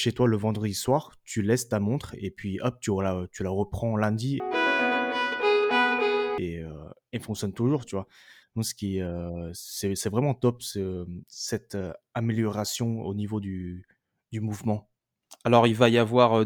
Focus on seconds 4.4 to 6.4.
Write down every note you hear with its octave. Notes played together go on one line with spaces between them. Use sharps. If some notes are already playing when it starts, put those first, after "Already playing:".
Already playing: F#4 G#4
E4 B4
C#4
B3
C#4
B4
G#4
B3 B4
G#4